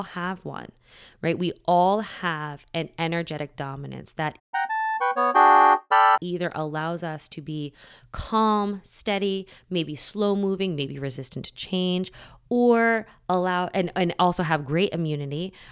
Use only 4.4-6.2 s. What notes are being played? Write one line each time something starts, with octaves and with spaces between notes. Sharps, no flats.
F#5 G5 A#5
A5
B4 G5 C#6
B3 C#5
D4 F#4 G#4 G5
A4 D5 G5 B5 E6 F6